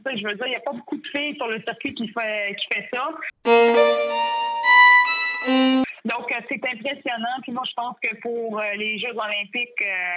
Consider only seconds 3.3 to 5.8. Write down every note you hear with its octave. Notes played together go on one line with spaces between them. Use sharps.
A#3
D5
A#5
B5
E6
C4